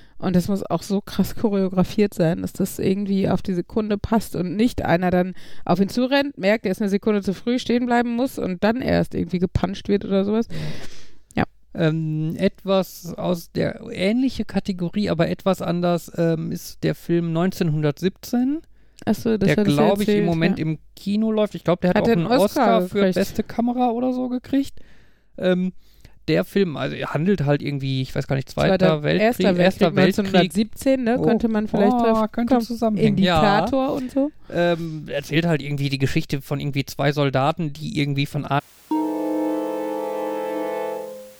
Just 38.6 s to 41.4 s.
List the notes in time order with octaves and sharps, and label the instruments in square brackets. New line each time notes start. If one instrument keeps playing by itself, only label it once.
[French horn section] E3 A4 [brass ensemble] G#3 C5 [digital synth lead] D#4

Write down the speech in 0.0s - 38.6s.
Und das muss auch so krass choreografiert sein, dass das irgendwie auf die Sekunde passt und nicht einer dann auf ihn zurennt, merkt, er ist eine Sekunde zu früh stehen bleiben muss und dann erst irgendwie gepuncht wird oder sowas. Ähm, etwas aus der ähnliche Kategorie, aber etwas anders ähm, ist der Film 1917, Achso, das der glaube ich im Moment ja. im Kino läuft. Ich glaube, der hat, Hat auch einen Oscar, Oscar für beste Kamera oder so gekriegt. Ähm, der Film, also er handelt halt irgendwie, ich weiß gar nicht, Zweiter, Zweiter- Weltkrieg, Erster Weltkrieg, 1917, ne? Oh. könnte man vielleicht oh, drauf könnte kommen. zusammenhängen. Indikator und so. Ja, ähm, erzählt halt irgendwie die Geschichte von irgendwie zwei Soldaten, die irgendwie von A